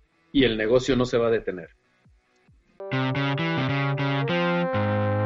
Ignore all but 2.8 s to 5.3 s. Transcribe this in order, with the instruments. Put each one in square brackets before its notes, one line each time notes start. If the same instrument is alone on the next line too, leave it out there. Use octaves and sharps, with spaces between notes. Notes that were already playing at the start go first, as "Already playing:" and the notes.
Already playing: [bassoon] G3
[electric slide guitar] C3
C#3
E3
C3
C#3
C#3
[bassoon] A#3
[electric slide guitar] F3 [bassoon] C4
[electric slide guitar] G#2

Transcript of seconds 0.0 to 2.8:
y el negocio no se va a detener.